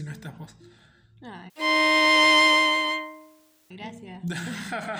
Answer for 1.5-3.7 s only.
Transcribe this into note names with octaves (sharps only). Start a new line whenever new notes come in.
D#4 C6